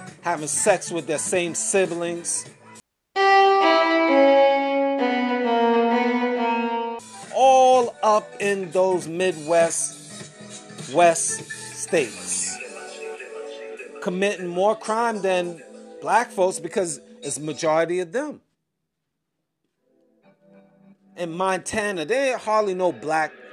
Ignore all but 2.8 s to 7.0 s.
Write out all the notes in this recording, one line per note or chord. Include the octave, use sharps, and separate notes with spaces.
G4
E4
C#4
B3
A#3
B3
A#3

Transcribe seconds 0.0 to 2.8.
having sex with their same siblings,